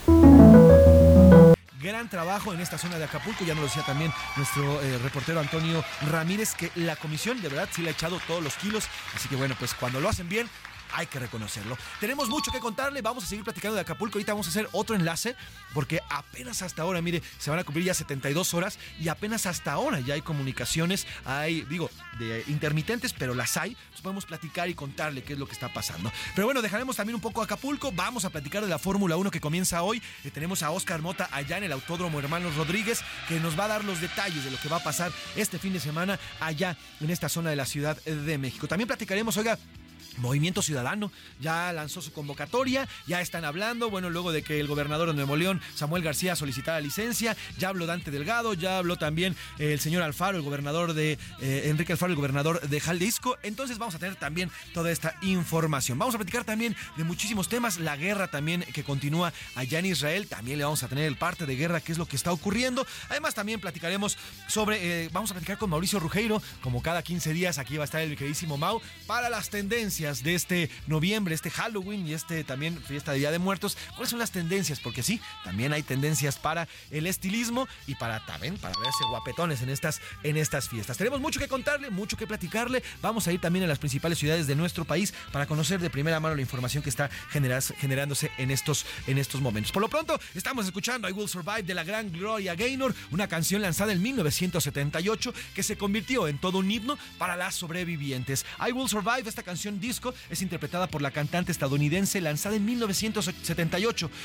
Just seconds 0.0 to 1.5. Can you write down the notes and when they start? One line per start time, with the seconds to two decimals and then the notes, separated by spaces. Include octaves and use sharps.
0.08 E2 E4
0.23 E2 C#4
0.32 B3
0.39 E3 A3
0.54 E3 B4
0.69 E2 C#5
0.85 E2
1.00 E2
1.16 F#3
1.32 E3 B4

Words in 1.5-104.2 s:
gran trabajo en esta zona de Acapulco. Ya nos lo decía también nuestro eh, reportero Antonio Ramírez que la comisión de verdad sí le ha echado todos los kilos. Así que bueno, pues cuando lo hacen bien, hay que reconocerlo. Tenemos mucho que contarle, vamos a seguir platicando de Acapulco. Ahorita vamos a hacer otro enlace porque apenas hasta ahora, mire, se van a cumplir ya 72 horas y apenas hasta ahora ya hay comunicaciones, hay, digo, de intermitentes, pero las hay. Pues podemos platicar y contarle qué es lo que está pasando. Pero bueno, dejaremos también un poco Acapulco. Vamos a platicar de la Fórmula 1 que comienza hoy. Eh, tenemos a Oscar Mota allá en el Autódromo Hermanos Rodríguez que nos va a dar los detalles de lo que va a pasar este fin de semana allá en esta zona de la Ciudad de México. También platicaremos, oiga, Movimiento Ciudadano ya lanzó su convocatoria, ya están hablando, bueno, luego de que el gobernador de Nuevo León, Samuel García, solicitara licencia, ya habló Dante Delgado, ya habló también el señor Alfaro, el gobernador de, eh, Enrique Alfaro, el gobernador de Jalisco, entonces vamos a tener también toda esta información. Vamos a platicar también de muchísimos temas, la guerra también que continúa allá en Israel, también le vamos a tener el parte de guerra, qué es lo que está ocurriendo, además también platicaremos sobre, eh, vamos a platicar con Mauricio Rugeiro, como cada 15 días aquí va a estar el queridísimo Mau, para las tendencias de este noviembre, este Halloween y este también fiesta de Día de Muertos. ¿Cuáles son las tendencias? Porque sí, también hay tendencias para el estilismo y para también para verse guapetones en estas, en estas fiestas. Tenemos mucho que contarle, mucho que platicarle. Vamos a ir también a las principales ciudades de nuestro país para conocer de primera mano la información que está generándose en estos, en estos momentos. Por lo pronto, estamos escuchando I Will Survive de la gran Gloria Gaynor, una canción lanzada en 1978 que se convirtió en todo un himno para las sobrevivientes. I Will Survive, esta canción es interpretada por la cantante estadounidense lanzada en 1978.